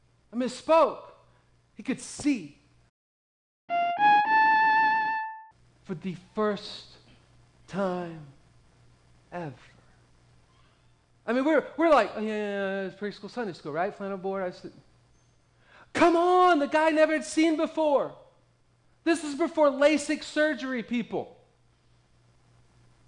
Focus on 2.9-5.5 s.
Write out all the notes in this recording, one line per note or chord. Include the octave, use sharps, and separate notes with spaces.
F5
G#5
A5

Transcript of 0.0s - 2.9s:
I misspoke. He could see